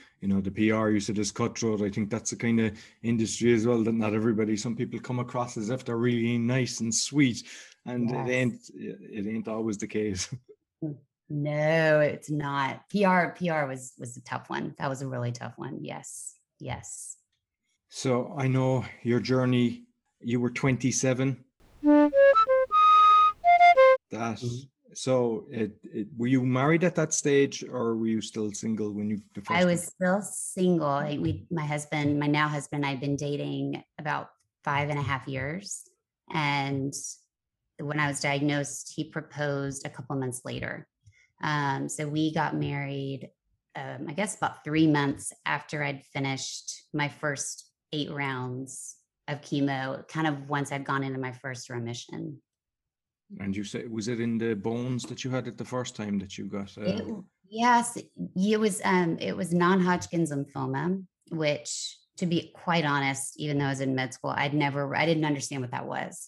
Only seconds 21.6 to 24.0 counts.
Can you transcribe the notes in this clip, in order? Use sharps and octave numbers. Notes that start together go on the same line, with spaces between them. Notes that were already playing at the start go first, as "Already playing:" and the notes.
D4
C#5
E6
C5
D#6
F5
F5
C5